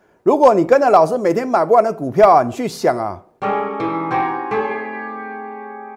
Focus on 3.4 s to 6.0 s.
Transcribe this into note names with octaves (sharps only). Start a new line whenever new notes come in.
G3 G#3 C#4 G#4 A4 D#5
E3 D#4
C4 F#4 G4 C5 G#5 A#5
A3 G4 G#4 C#5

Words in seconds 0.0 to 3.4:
如果你跟着老师每天买不完的股票啊，你去想啊，